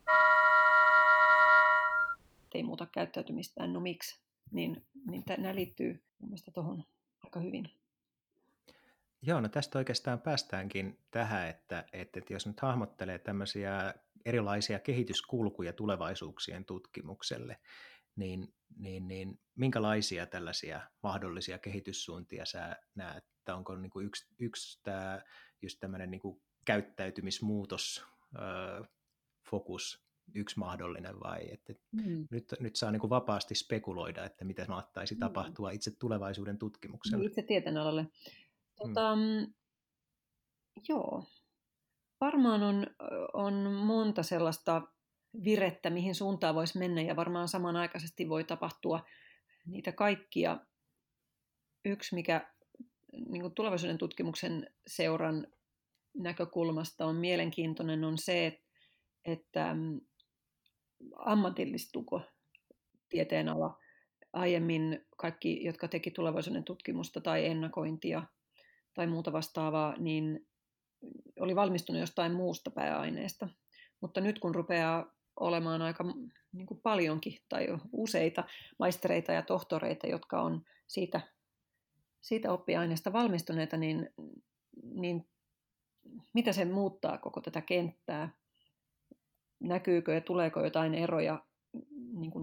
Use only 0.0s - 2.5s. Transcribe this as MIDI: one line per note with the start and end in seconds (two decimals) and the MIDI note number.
0.08 2.11 75
0.08 2.11 83
0.08 2.11 85
0.08 2.11 89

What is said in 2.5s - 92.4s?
ei muuta käyttäytymistään, no miksi, niin, niin nämä liittyy mielestäni tuohon aika hyvin. Joo, no tästä oikeastaan päästäänkin tähän, että, että, että jos nyt hahmottelee tämmöisiä erilaisia kehityskulkuja tulevaisuuksien tutkimukselle, niin, niin, niin minkälaisia tällaisia mahdollisia kehityssuuntia sä näet? Että onko niin kuin yksi, yksi tämä just tämmöinen niin kuin käyttäytymismuutos, öö, fokus yksi mahdollinen vai että mm. nyt, nyt saa niin kuin vapaasti spekuloida, että mitä mahtaisi mm. tapahtua itse tulevaisuuden tutkimukselle. Itse tieteenalalle. Tota, mm. Joo. Varmaan on, on monta sellaista virettä, mihin suuntaan voisi mennä ja varmaan samanaikaisesti voi tapahtua niitä kaikkia. Yksi, mikä niin tulevaisuuden tutkimuksen seuran näkökulmasta on mielenkiintoinen, on se, että, että mm, ammatillistuko tieteenala. Aiemmin kaikki, jotka teki tulevaisuuden tutkimusta tai ennakointia– tai muuta vastaavaa, niin oli valmistunut jostain muusta pääaineesta. Mutta nyt kun rupeaa olemaan aika niin kuin paljonkin tai useita maistereita ja tohtoreita, jotka on siitä, siitä oppiaineesta valmistuneita, niin, niin mitä se muuttaa koko tätä kenttää? Näkyykö ja tuleeko jotain eroja niin kuin